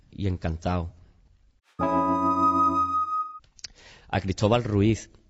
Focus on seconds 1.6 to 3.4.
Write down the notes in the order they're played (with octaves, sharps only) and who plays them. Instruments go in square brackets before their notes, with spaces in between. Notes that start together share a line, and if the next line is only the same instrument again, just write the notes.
[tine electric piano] F2 C#4 E4 [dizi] D#6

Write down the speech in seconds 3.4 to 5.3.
A Cristóbal Ruiz,